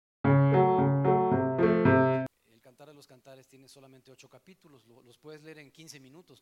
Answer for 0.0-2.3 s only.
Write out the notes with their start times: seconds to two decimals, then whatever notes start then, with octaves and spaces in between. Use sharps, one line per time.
0.24 C#3
0.51 F#3 A3
0.78 C#3
1.04 F#3 A3
1.31 C3
1.58 F3 A3
1.85 C3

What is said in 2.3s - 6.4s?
El Cantar de los Cantares tiene solamente ocho capítulos, los puedes leer en 15 minutos